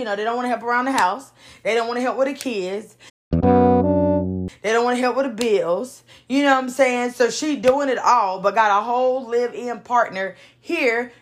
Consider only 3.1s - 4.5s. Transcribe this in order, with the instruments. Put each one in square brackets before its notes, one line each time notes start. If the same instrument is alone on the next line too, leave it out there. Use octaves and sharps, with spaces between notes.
[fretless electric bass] E2
[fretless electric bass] F#2 [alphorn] B3
[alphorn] D4